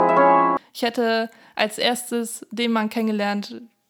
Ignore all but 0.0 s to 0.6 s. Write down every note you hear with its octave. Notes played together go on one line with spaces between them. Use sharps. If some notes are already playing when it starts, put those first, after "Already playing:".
Already playing: F3 G#3 C4 E4
E5
C#4 C#5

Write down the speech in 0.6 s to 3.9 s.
ich hätte als erstes den Mann kennengelernt,